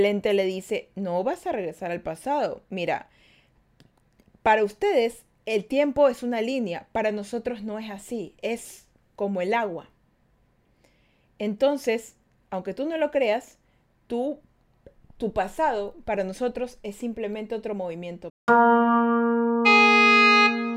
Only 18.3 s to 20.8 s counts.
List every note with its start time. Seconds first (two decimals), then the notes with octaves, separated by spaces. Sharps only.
18.48 A#3
19.65 G#4 G#5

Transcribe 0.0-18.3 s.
ente le dice, no vas a regresar al pasado. Mira, para ustedes el tiempo es una línea, para nosotros no es así, es como el agua. Entonces, aunque tú no lo creas, tu, tu pasado para nosotros es simplemente otro movimiento